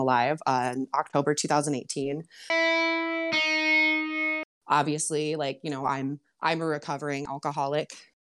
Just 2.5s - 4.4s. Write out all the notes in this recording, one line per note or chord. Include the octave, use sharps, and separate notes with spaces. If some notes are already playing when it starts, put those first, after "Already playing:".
Already playing: E4
D#4